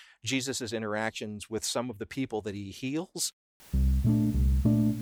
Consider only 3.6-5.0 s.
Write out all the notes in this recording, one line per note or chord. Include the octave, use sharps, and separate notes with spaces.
C2
A#2 A3 D4
C2
A#2 A3 D4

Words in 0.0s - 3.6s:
Jesus' interactions with some of the people that he heals,